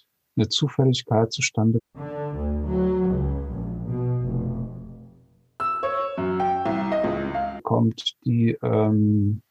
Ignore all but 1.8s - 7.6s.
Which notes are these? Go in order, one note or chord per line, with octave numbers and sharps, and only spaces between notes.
D3
D2
F#3
C#2
A#1
B2
F1
E6
C#5
F#2
G5
C2
D#5
C#2
F5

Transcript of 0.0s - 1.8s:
eine Zufälligkeit zustande